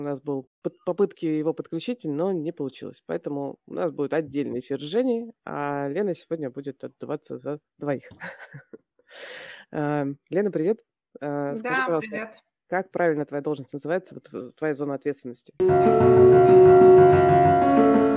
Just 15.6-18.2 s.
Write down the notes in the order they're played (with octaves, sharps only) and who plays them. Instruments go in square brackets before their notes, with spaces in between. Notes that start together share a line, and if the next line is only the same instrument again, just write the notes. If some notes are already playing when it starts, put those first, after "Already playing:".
Already playing: [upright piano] F#3
C#2
A3
B2
B2
C#2
F#3
C#2
F#3
C#2
C#2
C#2
C#2
C#4
A3
A3